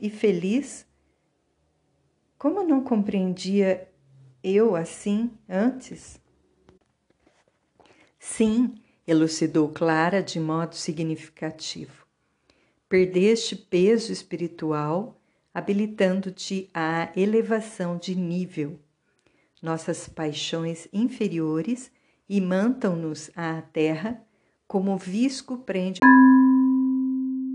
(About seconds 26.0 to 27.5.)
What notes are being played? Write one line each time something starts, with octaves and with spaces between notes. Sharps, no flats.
C4 B5 G#6 A6